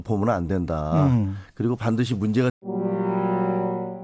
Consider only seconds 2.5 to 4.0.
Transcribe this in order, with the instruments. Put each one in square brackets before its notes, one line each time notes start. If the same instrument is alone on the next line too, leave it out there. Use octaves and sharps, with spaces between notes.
[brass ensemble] A#2 F#3 G3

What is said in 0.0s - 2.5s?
보면 안 된다. 음. 그리고 반드시 문제가